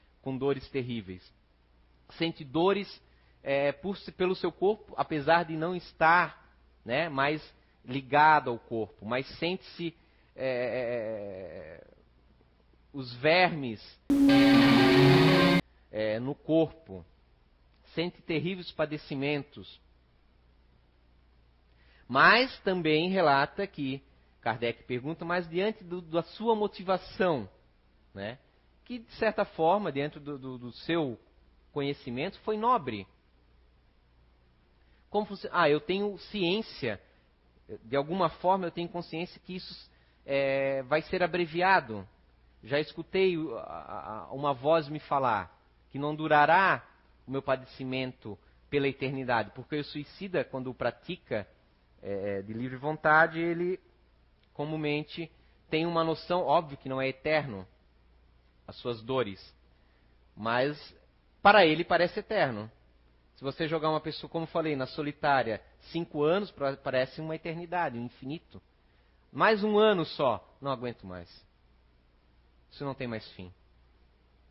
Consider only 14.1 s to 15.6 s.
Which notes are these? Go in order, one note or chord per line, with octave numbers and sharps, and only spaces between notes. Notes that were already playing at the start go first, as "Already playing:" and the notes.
Already playing: C#4
C3 C#5
A#2 C#4
C3
A#2
C3 F#4
C#3
C#4
F3
D#3
F#3 C#5
F3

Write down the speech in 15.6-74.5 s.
é, no corpo, sente terríveis padecimentos. Mas também relata que, Kardec pergunta, mas diante do, da sua motivação, né, que de certa forma, dentro do, do, do seu conhecimento, foi nobre. Como, ah, eu tenho ciência de alguma forma eu tenho consciência que isso é, vai ser abreviado. Já escutei uma voz me falar que não durará o meu padecimento pela eternidade, porque o suicida, quando o pratica é, de livre vontade, ele comumente tem uma noção, óbvio que não é eterno, as suas dores, mas para ele parece eterno. Se você jogar uma pessoa, como falei, na solitária, cinco anos, parece uma eternidade, um infinito. Mais um ano só, não aguento mais. Isso não tem mais fim.